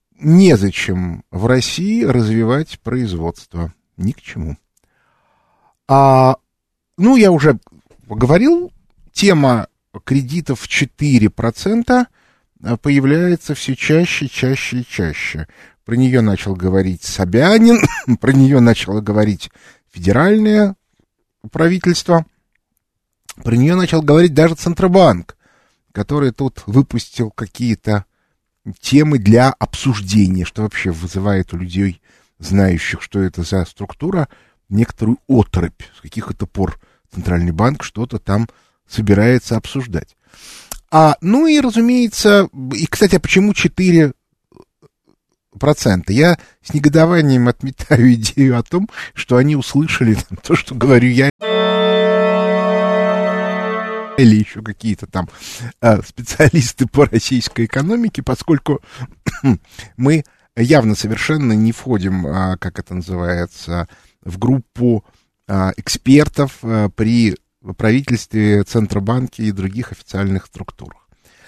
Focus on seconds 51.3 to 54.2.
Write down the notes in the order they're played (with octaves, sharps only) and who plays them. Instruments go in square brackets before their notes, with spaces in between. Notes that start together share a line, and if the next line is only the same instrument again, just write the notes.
[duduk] F#3 [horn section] A3 [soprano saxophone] D#5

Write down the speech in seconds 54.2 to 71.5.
или еще какие-то там э, специалисты по российской экономике, поскольку мы явно совершенно не входим, э, как это называется, в группу э, экспертов э, при правительстве, Центробанке и других официальных структурах.